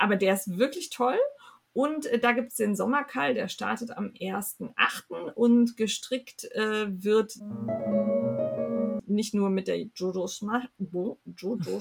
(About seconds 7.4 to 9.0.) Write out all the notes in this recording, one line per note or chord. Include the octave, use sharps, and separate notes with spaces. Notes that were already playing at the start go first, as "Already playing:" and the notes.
Already playing: G#3
A#2
C#3 E5
C#5
G#3
C#5
A#3
B2
C#3 D#5
A#3 C#5
G#3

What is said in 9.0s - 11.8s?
nicht nur mit der Jojo Smash, wo? Jojo